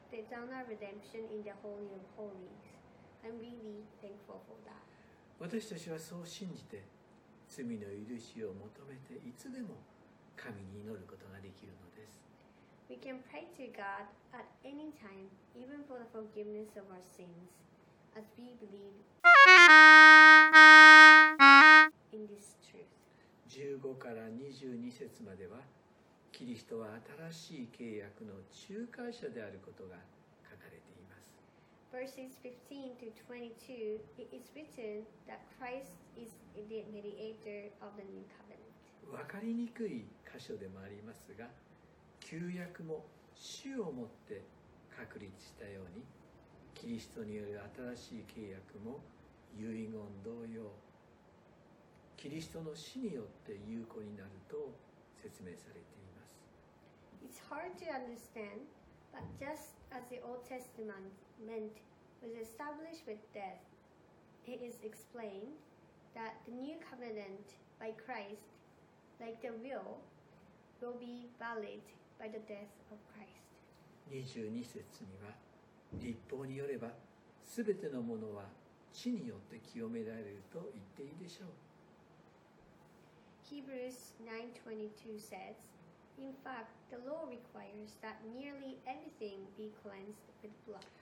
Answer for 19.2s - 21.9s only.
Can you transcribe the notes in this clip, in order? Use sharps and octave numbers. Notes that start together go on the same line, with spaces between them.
F5
C#5
F#4
F4
D#4
D#4
C#4
D#4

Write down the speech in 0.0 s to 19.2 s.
the eternal redemption in the Holy of Holies. I'm really thankful for that. 私たちはそう信じて罪の許しを求めていつでも神に祈ることができるのです We can pray to God at any time, even for the forgiveness of our sins,